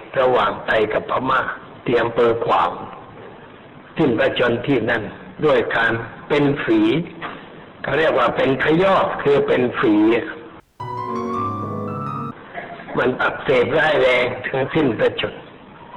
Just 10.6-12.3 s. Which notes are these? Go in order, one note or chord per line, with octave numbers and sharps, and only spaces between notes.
B2 B5
C6
F#3 A#3 C#4
C#6
G#2 D6
D#3 G#3 B3 E4
C#3 E6
D#6
A#3